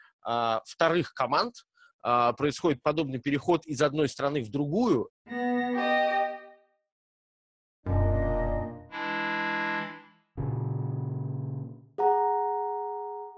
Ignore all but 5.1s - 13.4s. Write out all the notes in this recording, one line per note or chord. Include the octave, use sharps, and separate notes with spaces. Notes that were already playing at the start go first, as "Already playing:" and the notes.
B3 A#6
G4 D#5
E1 F#2 A#2 D4 D#5
E3 G#3 D4 E4
A#2 C#3
G#4 F#5 A#5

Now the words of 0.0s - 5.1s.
а, вторых команд а, происходит подобный переход из одной страны в другую.